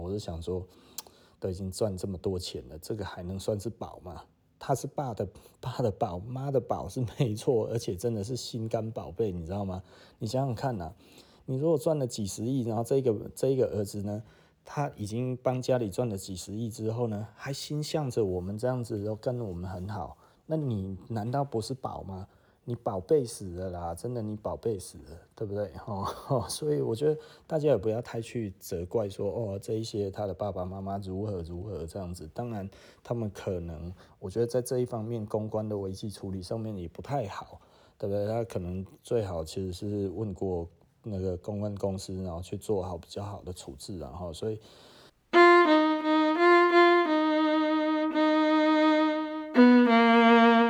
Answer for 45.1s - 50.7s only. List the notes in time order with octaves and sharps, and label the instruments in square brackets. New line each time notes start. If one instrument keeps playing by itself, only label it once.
[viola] F4
D#4
D#4
F4
F4
D#4
D#4
B3
A#3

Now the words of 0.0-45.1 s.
我是想说，都已经赚这么多钱了，这个还能算是宝吗？他是爸的爸的宝，妈的宝是没错，而且真的是心肝宝贝，你知道吗？你想想看呐，你如果赚了几十亿，然后这个这个儿子呢，他已经帮家里赚了几十亿之后呢，还心向着我们这样子，都跟我们很好。那你难道不是宝吗？你宝贝死了啦，真的你宝贝死了，对不对？哦，所以我觉得大家也不要太去责怪说哦，这一些他的爸爸妈妈如何如何这样子。当然，他们可能我觉得在这一方面公关的危机处理上面也不太好，对不对？他可能最好其实是问过那个公关公司，然后去做好比较好的处置，然后所以